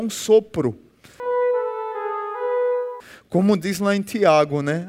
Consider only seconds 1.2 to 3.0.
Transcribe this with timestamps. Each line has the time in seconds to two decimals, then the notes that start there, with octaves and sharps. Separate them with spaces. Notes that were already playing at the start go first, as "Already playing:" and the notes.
Already playing: B4
1.53 A4
1.95 G#4
2.35 B4